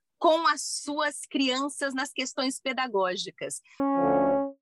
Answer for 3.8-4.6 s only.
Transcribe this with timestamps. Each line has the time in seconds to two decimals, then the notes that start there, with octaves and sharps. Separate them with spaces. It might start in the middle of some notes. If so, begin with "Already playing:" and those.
Already playing: C#4
3.96 D2 D3 F3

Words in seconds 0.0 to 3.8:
com as suas crianças nas questões pedagógicas.